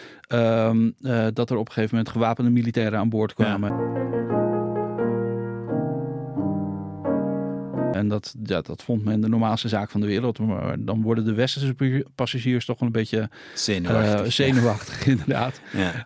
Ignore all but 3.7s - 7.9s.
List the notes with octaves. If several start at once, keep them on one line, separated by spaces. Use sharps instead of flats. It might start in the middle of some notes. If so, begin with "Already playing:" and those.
Already playing: A#2 F3 C#4
A#3 A#4
C4 C5
A#3 A#4
A#2 F3 G#3 D#4 G#4
G#4
G#4
A#2 G3 A#3 A#4
C3 D#3 A#3 C#4
G2 D#3 G3
C#3 G3 A#3 C#4 D#4 C#5
C3 F3 A#3 D#4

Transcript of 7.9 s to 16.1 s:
Ja. En dat, ja, dat vond men de normaalste zaak van de wereld. Maar dan worden de westerse passagiers toch wel een beetje zenuwachtig, uh, zenuwachtig ja. inderdaad. Ja.